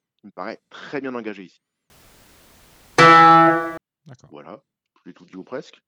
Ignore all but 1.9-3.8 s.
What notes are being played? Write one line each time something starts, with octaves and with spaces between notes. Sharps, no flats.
E3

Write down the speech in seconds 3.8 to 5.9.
D'accord. Voilà, je l'ai tout dit ou presque.